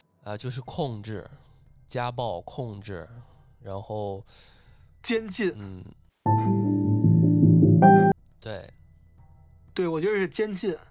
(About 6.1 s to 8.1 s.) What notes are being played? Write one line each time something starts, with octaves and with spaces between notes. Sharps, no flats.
A2 A5
G3
D4
A2
A1
D4
A1
A1
G3 G5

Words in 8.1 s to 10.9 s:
对，对，我觉得是监禁，